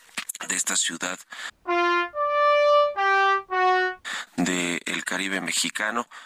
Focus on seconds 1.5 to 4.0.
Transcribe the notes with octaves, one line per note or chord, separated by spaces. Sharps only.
F4
D5
G4
F#4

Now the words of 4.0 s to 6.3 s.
del Caribe mexicano.